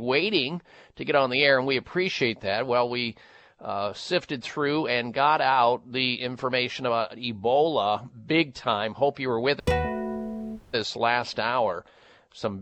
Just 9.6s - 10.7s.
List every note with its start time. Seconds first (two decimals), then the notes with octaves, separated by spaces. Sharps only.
9.67 D#2 F#4 B4
9.85 A3